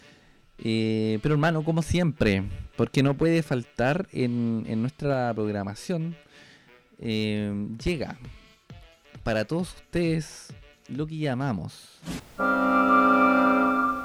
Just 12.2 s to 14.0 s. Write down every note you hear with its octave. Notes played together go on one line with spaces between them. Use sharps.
G#2 C#3 G3 C4 D6 F6